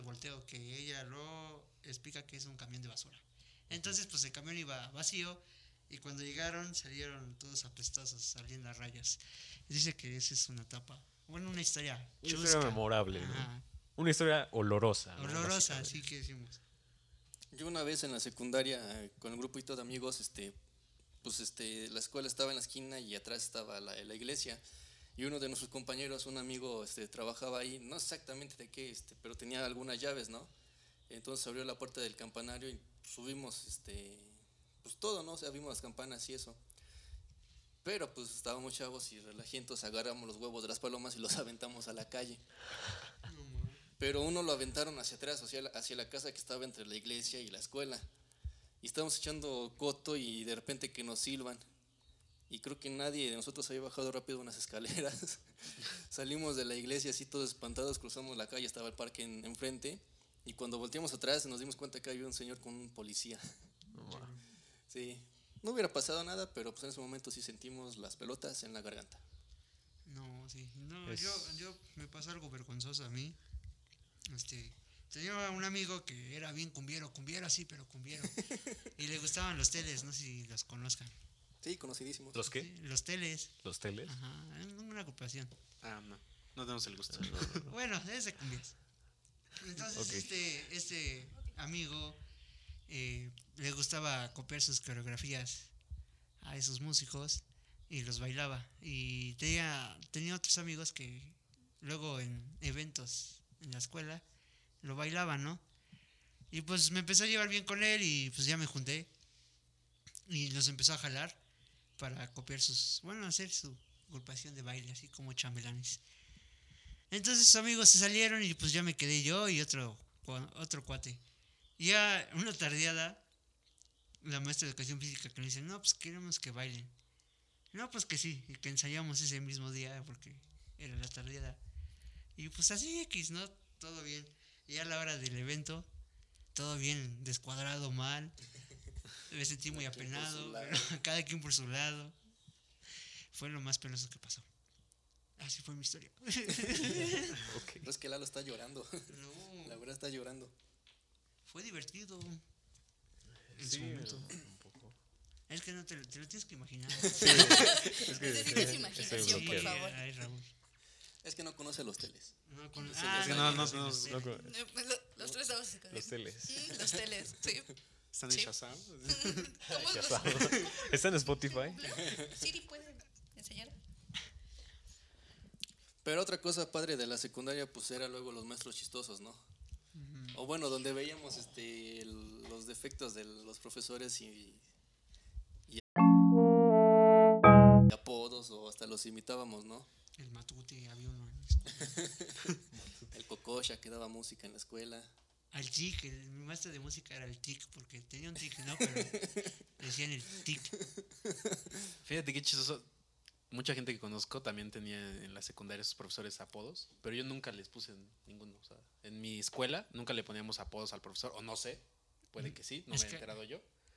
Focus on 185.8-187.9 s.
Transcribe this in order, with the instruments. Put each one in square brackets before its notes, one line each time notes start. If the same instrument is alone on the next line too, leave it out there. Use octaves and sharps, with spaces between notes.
[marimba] F3 A3 C#4
[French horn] A#3
A3
[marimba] E2 B2 G3 [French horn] G#3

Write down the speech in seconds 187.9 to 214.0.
apodos, o hasta los imitábamos, ¿no? El matute, había uno en la escuela. El Cocosha que daba música en la escuela. Al tic, el, mi maestro de música era el tic, porque tenía un tic, ¿no? Pero decían el tic. Fíjate qué chistoso. Mucha gente que conozco también tenía en la secundaria sus profesores apodos, pero yo nunca les puse ninguno. O sea, en mi escuela nunca le poníamos apodos al profesor, o no sé, puede que sí, no Es me he enterado yo.